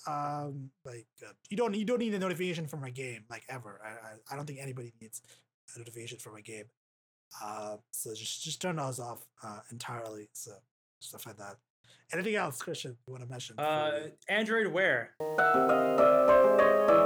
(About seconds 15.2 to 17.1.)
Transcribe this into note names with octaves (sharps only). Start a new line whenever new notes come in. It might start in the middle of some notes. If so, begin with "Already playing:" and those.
Already playing: D#3
E5 F#5
C3
D#5 F5
C3 D5 E5
C5 D5
G#3
C#5 D#5
E3 D5 E5